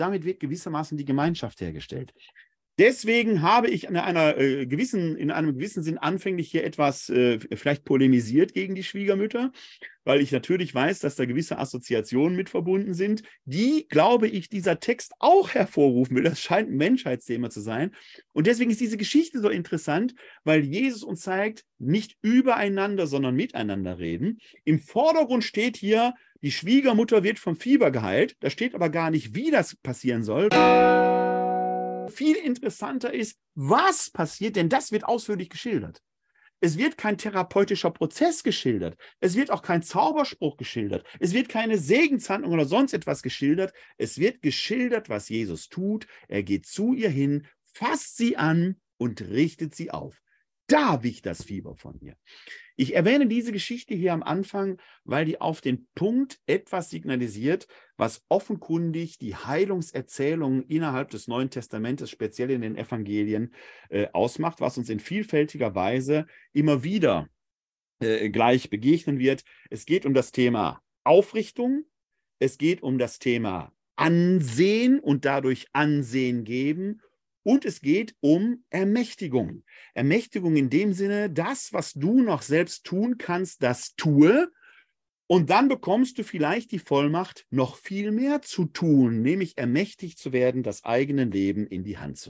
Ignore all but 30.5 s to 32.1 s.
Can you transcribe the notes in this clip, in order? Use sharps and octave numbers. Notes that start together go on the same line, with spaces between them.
F#3 B3 D#4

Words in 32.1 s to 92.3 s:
Viel interessanter ist, was passiert, denn das wird ausführlich geschildert. Es wird kein therapeutischer Prozess geschildert. Es wird auch kein Zauberspruch geschildert. Es wird keine Segenshandlung oder sonst etwas geschildert. Es wird geschildert, was Jesus tut. Er geht zu ihr hin, fasst sie an und richtet sie auf. Da wich das Fieber von ihr. Ich erwähne diese Geschichte hier am Anfang, weil die auf den Punkt etwas signalisiert, was offenkundig die Heilungserzählungen innerhalb des Neuen Testamentes, speziell in den Evangelien, äh, ausmacht, was uns in vielfältiger Weise immer wieder äh, gleich begegnen wird. Es geht um das Thema Aufrichtung, es geht um das Thema Ansehen und dadurch Ansehen geben und es geht um Ermächtigung. Ermächtigung in dem Sinne, das, was du noch selbst tun kannst, das tue. Und dann bekommst du vielleicht die Vollmacht, noch viel mehr zu tun, nämlich ermächtigt zu werden, das eigene Leben in die Hand zu